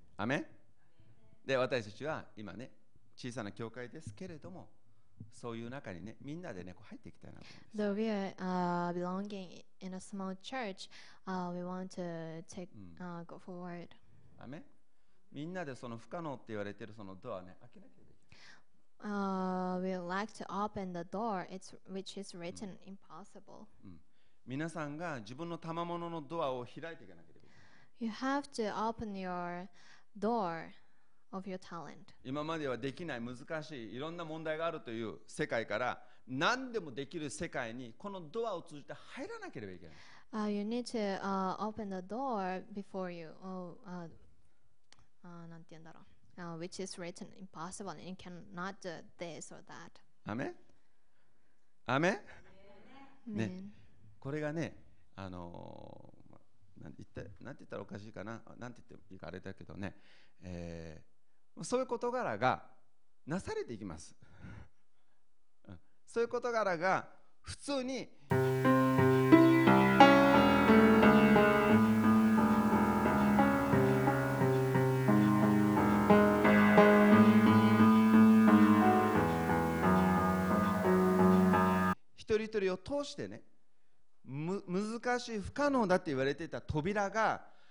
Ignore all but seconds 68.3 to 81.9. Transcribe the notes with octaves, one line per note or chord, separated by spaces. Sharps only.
C3
C4
C3
E4
C2
C#4
E1
A3
C#2
G#3
A2
A2
E1
E1
C#2
C#4
C3
C#4
C3
C3
G#2
G#2
E1
G#3
G#1
G#3
A2
A2
A2
A2
G#2
F#4
E2
E2
F#2
F#2
G#1
F#3
F#2
F#2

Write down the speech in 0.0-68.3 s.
アメンで私たちは今ね小さな教会ですけれども そういう中にねみんなでねこう入っていきたいなと思うんです Though we are uh, belonging in a small church, uh, we want to take uh, go forward. アメンみんなでその不可能って言われてるそのドアね開けなきゃいけない Uh, we like to open the door, it's which is written impossible. 皆さんが自分の賜物のドアを開いていかなければい けない You have to open your door of your talent. 今まではできない難しいいろんな問題があるという世界から何でもできる世界にこのドアを通じて入らなければいけない Uh, you need to uh, open the door before you. Oh, uh, uh, なんて言うんだろ う uh, which is written impossible, and you cannot do this or that. アメンアメ.ねこれがねあのーまなんて言ったなんて言ったらおかしいかな？なんて言っていいかあれだけどね、えーそういう事柄がなされていきます。そういう事柄が普通に